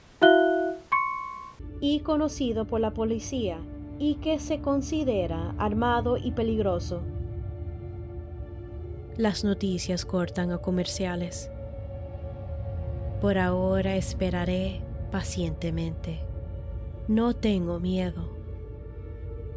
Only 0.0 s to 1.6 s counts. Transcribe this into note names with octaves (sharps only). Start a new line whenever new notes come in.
E4 F#4 E5 F5 F#6 G7
C6 C#6 C#7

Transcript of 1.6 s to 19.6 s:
y conocido por la policía y que se considera armado y peligroso. Las noticias cortan a comerciales. Por ahora esperaré pacientemente. No tengo miedo,